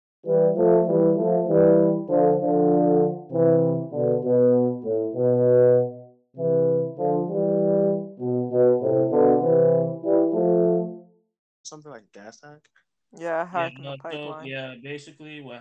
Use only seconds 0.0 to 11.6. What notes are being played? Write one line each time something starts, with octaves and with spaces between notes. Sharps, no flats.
E3 G3
F3 A3
E3 G3
F3 A3
E3 G3
D3 F3
D3 F3
C3 E3
B2 D3
B2
A2
B2
C3 E3
D3 F3
E3 G3
B2
B2
A2 C3
B2 D3
C3 E3
E3 G3
F3 A3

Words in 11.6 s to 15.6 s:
something like a gas hack? Yeah, a hack in yeah, the no, so, pipeline. yeah, basically what